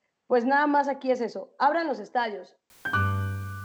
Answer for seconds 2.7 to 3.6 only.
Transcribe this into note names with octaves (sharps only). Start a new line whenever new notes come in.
G6
G2 D6 F#6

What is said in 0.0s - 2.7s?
pues nada más aquí es eso. Abran los estadios.